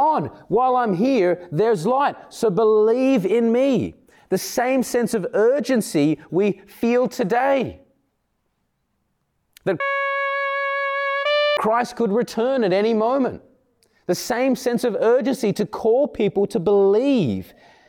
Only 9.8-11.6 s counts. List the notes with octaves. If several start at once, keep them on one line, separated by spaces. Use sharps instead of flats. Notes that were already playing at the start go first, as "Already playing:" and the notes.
Already playing: C#5
D5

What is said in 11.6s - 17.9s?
Christ could return at any moment the same sense of urgency to call people to believe